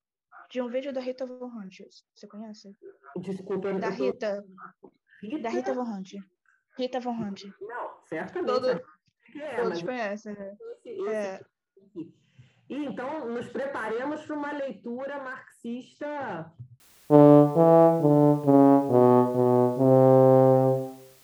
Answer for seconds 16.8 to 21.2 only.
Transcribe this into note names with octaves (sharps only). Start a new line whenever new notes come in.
D3
E3
D3
C#3
B2
B2
C3